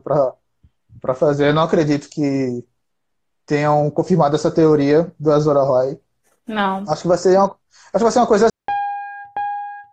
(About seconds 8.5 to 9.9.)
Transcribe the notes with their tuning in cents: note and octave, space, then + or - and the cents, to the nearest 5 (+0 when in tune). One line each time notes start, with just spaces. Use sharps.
G#5 -45
G#5 -30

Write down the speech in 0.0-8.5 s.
para fazer. Eu não acredito que tenham confirmado essa teoria do Azor Ahai. Não. Acho que vai ser uma, acho que vai ser uma coisa